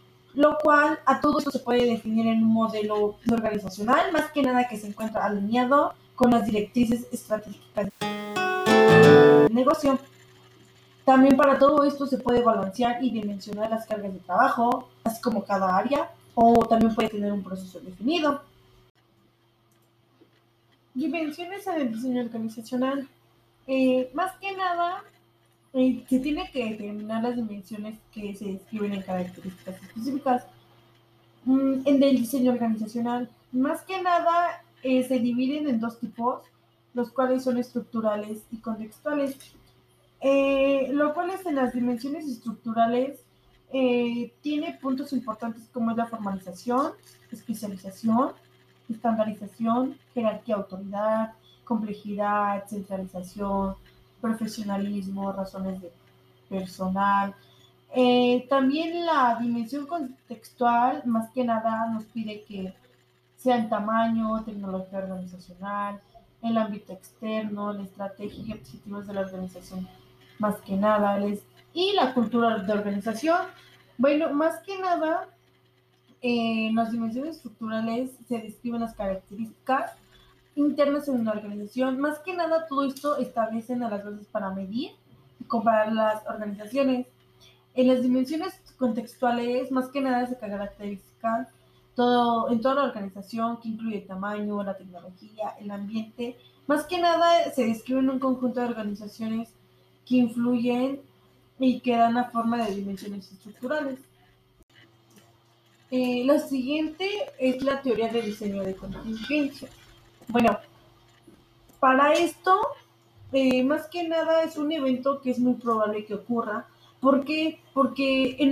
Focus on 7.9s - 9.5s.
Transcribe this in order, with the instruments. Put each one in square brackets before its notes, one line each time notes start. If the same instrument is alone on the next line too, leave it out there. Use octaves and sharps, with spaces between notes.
[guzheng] G#3
F#4
A3 C4 E4
E2 A2 A5
D3 B3 E4